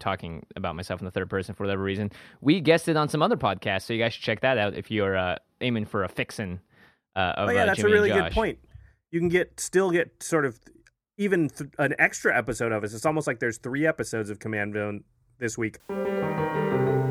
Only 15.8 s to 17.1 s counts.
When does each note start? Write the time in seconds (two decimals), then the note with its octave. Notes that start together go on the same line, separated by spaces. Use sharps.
15.89 G3
15.95 C5
16.05 G3
16.17 B4
16.22 D#3
16.38 D#3 A#4
16.55 G3 A4
16.71 C3 G#4
16.86 C3 A4